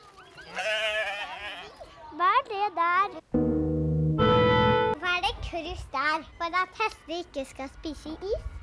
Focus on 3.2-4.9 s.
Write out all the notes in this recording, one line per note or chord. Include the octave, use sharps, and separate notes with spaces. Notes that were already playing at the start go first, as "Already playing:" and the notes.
D#2 D#3 B3
E1 A2 A4 B4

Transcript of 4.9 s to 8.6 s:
Hva er det kryss der? For at hester ikke skal spise is?